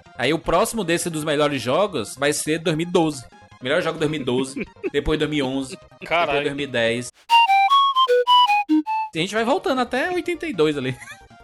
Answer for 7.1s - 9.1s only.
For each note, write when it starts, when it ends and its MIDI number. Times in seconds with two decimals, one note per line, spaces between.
7.30 7.45 82
7.47 7.69 79
7.69 7.93 85
7.95 8.04 84
8.08 8.21 71
8.27 8.45 83
8.47 8.61 80
8.69 8.79 63
8.86 9.03 81